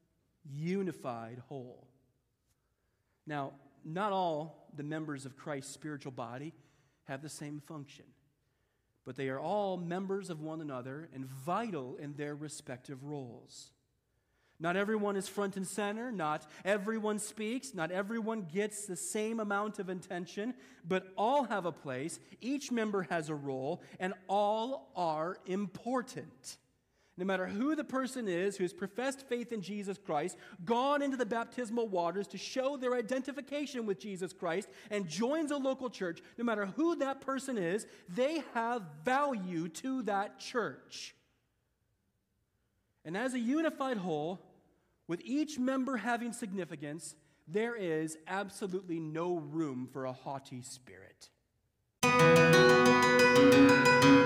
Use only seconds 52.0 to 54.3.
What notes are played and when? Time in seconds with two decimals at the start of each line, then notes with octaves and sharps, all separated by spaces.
52.03 B3
52.19 E3
52.36 E3
52.53 F#4
52.69 B3
52.85 B3
53.02 B4
53.19 B4
53.35 C#3
53.52 C#3
53.69 B4
53.85 B4
54.02 C#3